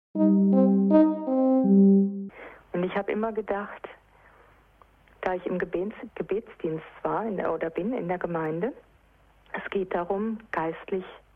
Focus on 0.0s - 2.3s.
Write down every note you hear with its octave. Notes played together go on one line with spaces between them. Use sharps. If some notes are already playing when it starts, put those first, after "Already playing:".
G3 D#4
C4
D#4
C4
G3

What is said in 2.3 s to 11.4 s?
Und ich habe immer gedacht, da ich im Gebets, Gebetsdienst war der, oder bin in der Gemeinde, es geht darum, geistlich